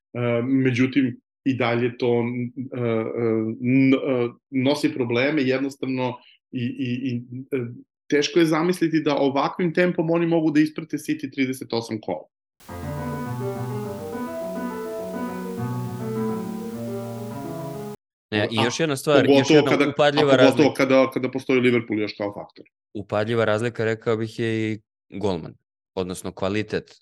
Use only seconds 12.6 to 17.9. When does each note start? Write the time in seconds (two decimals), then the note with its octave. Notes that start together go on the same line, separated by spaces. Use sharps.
12.69 F2
12.83 D3
12.97 B3
13.11 B3
13.25 B2
13.40 G3
13.55 B2
13.70 G#3
13.84 G2
13.98 D#3
14.12 B3
14.27 E4
14.41 F#3
14.55 B3
14.70 A4
14.85 E4
14.99 F#3
15.14 B3
15.27 F#3
15.42 A#3
15.57 B2
15.71 F#3
15.86 B2
16.00 A3
16.15 A2
16.28 F#3
16.43 A2
16.57 A#3
16.73 A#2
16.87 G3
17.01 A#2
17.16 G#3
17.31 C#3
17.44 E3
17.59 C#3
17.74 G#3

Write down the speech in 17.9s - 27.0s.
Ne, I još jedna stvar, još jedna kada, upadljiva razlika. kada, kada postoji Liverpool još kao faktor. Upadljiva razlika, rekao bih, je i golman odnosno kvalitet.